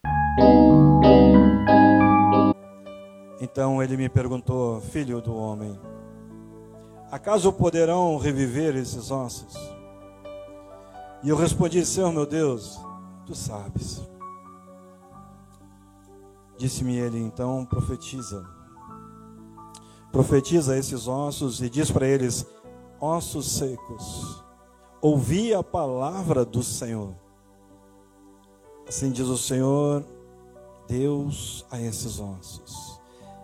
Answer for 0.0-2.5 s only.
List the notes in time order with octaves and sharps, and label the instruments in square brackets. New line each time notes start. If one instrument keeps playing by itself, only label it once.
[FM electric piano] D2 G#5
C3 G3 B3 D#4
D2
C3 G3 B3 D#4
G#2 B5
G3 C4 D#4 G#5
G#2 D6
G3 C4 D#4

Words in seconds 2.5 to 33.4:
Então ele me perguntou: Filho do homem, acaso poderão reviver esses ossos? E eu respondi: Senhor meu Deus, tu sabes. Disse-me ele: Então profetiza profetiza esses ossos e diz para eles: ossos secos, ouvi a palavra do Senhor. Assim diz o Senhor, Deus a esses ossos: